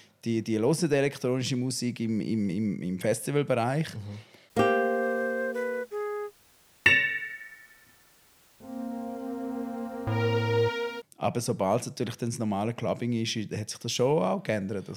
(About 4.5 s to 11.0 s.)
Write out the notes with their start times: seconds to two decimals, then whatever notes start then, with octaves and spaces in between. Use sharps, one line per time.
4.56 A#3 G4 C5
5.54 B4
5.91 G#4
6.86 A6 A#6 C#7 E7 F7
8.62 A#3 C4
10.07 A2 A#4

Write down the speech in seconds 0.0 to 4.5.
die, die hören die elektronische Musik im, im, im, im Festivalbereich. Mhm.